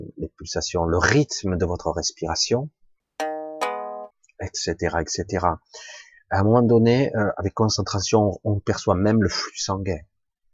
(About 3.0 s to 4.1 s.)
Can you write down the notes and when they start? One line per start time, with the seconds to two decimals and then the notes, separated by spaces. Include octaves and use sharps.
3.20 D#3
3.61 G#3 B3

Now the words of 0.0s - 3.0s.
les pulsations, le rythme de votre respiration,